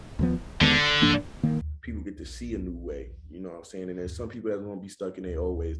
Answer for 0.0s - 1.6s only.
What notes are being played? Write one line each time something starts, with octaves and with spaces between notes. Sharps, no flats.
D#2 D3 F3 B3
D#2 D3 D#3 G#3 B3
G#2 F3 A#3 D4
D#3 A#3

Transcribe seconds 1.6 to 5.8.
people get to see a new way. You know what I'm saying? And there's some people that's gonna be stuck in their old ways.